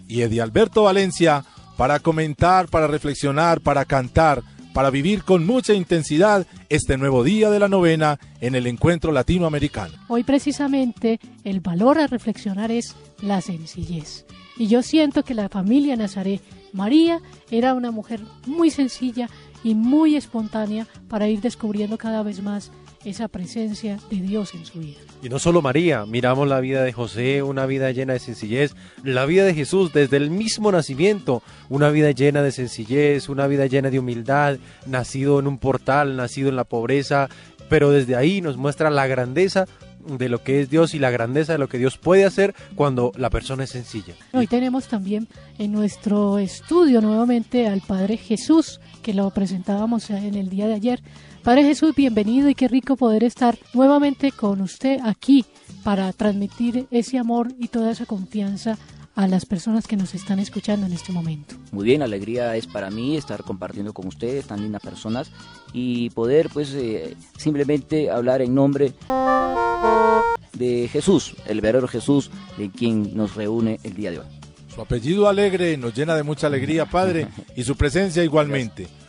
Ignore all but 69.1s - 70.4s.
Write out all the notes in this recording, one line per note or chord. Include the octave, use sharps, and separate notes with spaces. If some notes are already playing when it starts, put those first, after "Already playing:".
Already playing: C4
D5
F4
A#4
A3 A#4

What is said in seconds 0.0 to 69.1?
Y Eddie Alberto Valencia para comentar, para reflexionar, para cantar, para vivir con mucha intensidad este nuevo día de la novena en el encuentro latinoamericano. Hoy precisamente el valor a reflexionar es la sencillez. Y yo siento que la familia Nazaret, María era una mujer muy sencilla y muy espontánea para ir descubriendo cada vez más esa presencia de Dios en su vida. Y no solo María, miramos la vida de José, una vida llena de sencillez, la vida de Jesús desde el mismo nacimiento, una vida llena de sencillez, una vida llena de humildad, nacido en un portal, nacido en la pobreza, pero desde ahí nos muestra la grandeza de lo que es Dios y la grandeza de lo que Dios puede hacer cuando la persona es sencilla. Hoy tenemos también en nuestro estudio nuevamente al Padre Jesús, que lo presentábamos en el día de ayer. Padre Jesús, bienvenido y qué rico poder estar nuevamente con usted aquí para transmitir ese amor y toda esa confianza a las personas que nos están escuchando en este momento. Muy bien, alegría es para mí estar compartiendo con ustedes, tan lindas personas, y poder pues eh, simplemente hablar en nombre